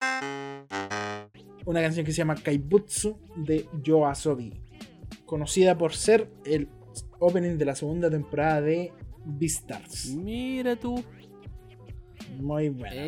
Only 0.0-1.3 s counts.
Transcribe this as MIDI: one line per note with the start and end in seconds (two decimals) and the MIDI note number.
0.01 0.18 60
0.21 0.59 49
0.72 0.84 43
0.91 1.22 44